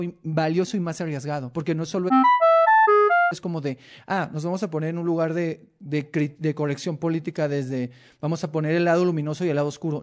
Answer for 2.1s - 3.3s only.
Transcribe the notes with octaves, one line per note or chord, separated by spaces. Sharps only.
C4
B5
E5
A5
G#4
F5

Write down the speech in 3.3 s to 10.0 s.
es como de, ah, nos vamos a poner en un lugar de, de, de, corrección política desde, vamos a poner el lado luminoso y el lado oscuro.